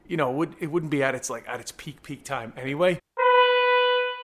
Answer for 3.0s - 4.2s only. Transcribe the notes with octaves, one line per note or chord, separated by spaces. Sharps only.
B4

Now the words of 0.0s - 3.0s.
You know, would it wouldn't be at its like at its peak peak time anyway.